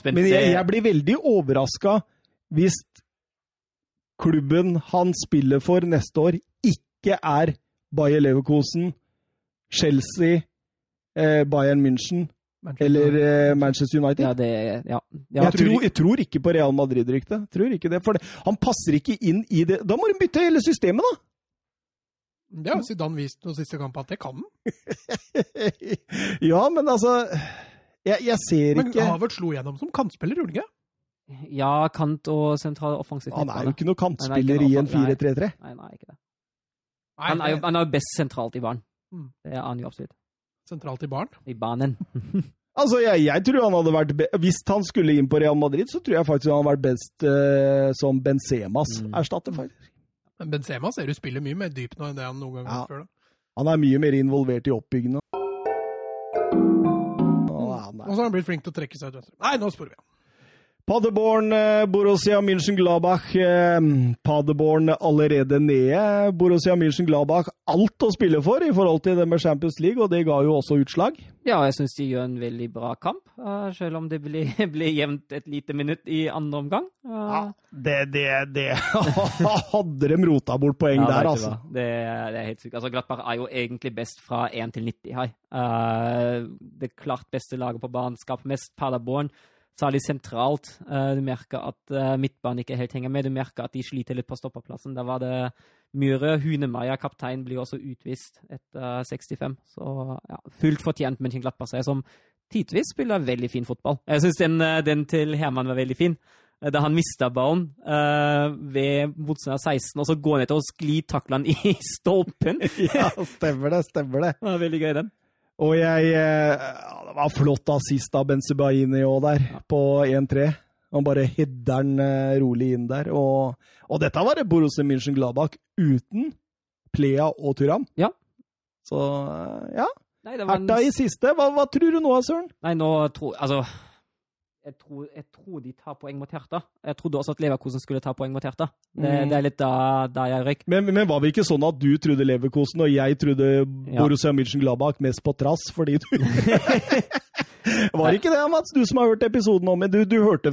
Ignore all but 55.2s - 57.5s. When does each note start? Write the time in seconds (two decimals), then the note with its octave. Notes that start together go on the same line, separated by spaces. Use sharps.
55.33 G4 F#5 A#5
55.66 A4 C5 E5 G5
56.33 F#4 G#4 A4 D#5 F5
56.52 F#3 G#3 B3 E4 F4 G4
56.84 D#3 F5 C6
57.19 E3 A3 B3 C#4 F#4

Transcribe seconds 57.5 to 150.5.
Og, mm. og så har han blitt flink til å trekke seg ut venstre. Nei, nå sporer vi. Paderborn, eh, Borussia München-Glabach. Eh, Paderborn allerede nede. Borussia München-Glabach alt å spille for i forhold til det med Champions League, og det ga jo også utslag. Ja, jeg syns de gjør en veldig bra kamp, uh, selv om det blir, blir jevnt et lite minutt i andre omgang. Ja, det, det, det Hadde de rota bort poeng ja, der, altså. Det, det, er helt sykt. Altså, Glattberg er jo egentlig best fra 1 til 90 her. Det klart beste laget på banen, skaper mest Paderborn særlig sentralt. Uh, du merker at uh, midtbanen ikke helt henger med. Du merker at de sliter litt på stoppeplassen. Da var det Myhre. Hunemeyer, kaptein, blir også utvist etter uh, 65. Så ja, fullt fortjent München-Glattberg seg, som tidvis spiller veldig fin fotball. Jeg syns den, eh, den, til Herman var veldig fin. Da han mista ballen ved motstander 16, og så går han etter og sklir taklene i stolpen. ja, stemmer det. Stemmer det. det var veldig gøy, den. Og jeg eh, Det var flott assist av Benzebaini òg der, på 1-3. Han bare header den eh, rolig inn der. Og, og dette var det Borussia München-Gladbach uten Plea og Turam. Ja. Så eh, ja. Herta i siste. Hva, hva, tror du nå, Søren? Nei, nå tror Altså jeg tror, jeg tror, de tar poeng mot Herta. Jeg trodde også at Leverkosen skulle ta poeng mot Herta. Det, mm. det er litt da, da jeg røyk. Men, men, var det ikke sånn at du trodde Leverkosen, og jeg trodde ja. Borussia München-Gladbach mest på trass fordi du Var det ikke det, Mats, du som har hørt episoden om Men du, du hørte